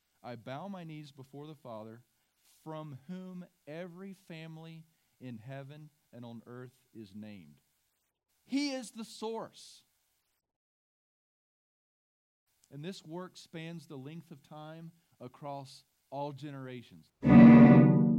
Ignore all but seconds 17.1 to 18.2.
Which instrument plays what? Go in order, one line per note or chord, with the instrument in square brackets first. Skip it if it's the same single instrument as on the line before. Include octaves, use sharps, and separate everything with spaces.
[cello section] D#2 C#3 F#3 B3 D4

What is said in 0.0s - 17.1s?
I bow my knees before the Father, from whom every family in heaven and on earth is named. He is the source. And this work spans the length of time across all generations.